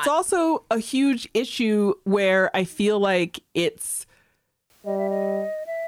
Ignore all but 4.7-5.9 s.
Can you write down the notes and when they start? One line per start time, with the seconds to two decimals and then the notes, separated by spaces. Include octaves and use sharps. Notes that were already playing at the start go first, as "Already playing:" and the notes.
4.85 G3 D#5
4.98 E5
5.10 D#5
5.66 E5